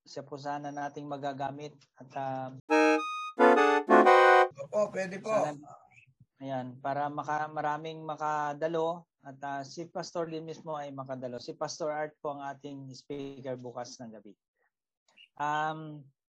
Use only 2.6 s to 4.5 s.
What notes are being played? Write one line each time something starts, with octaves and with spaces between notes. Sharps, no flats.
D#4 A#4 G#5 E6
D#6
B3 C#4 F4 A4 B4 F5
D4 G#4 A4 F#5 A5 D#6
A3 C4 D4 F4 F#4
F#4 B4 C5 D#5 F#5 G5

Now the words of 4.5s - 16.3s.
Opo, pwede po. sana, ayan, para maka, maraming makadalo at ah, si Pastor din mismo ay makadalo. Si Pastor Art po ang ating speaker bukas ng gabi. Um,